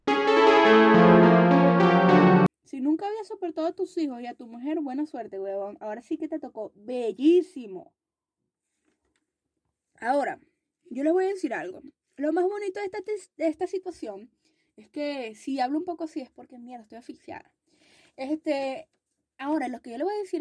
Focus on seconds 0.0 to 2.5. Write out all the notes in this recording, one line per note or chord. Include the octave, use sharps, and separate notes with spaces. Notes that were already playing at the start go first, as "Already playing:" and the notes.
C#4 G#4
A4
E4
G#4
A3
F3
A#3
C#4
F#3 G4
D3 F#4